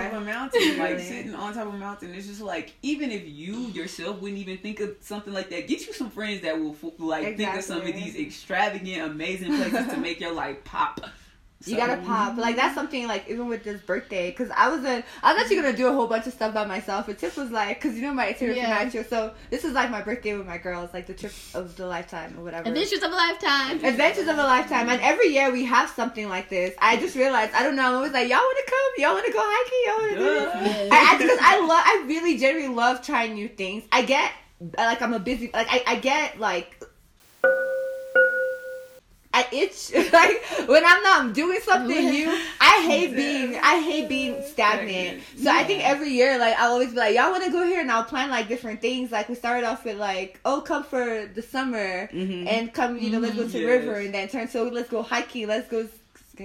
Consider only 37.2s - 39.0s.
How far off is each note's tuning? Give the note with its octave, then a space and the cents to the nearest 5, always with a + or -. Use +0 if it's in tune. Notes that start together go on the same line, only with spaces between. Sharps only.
C5 +20
C5 -25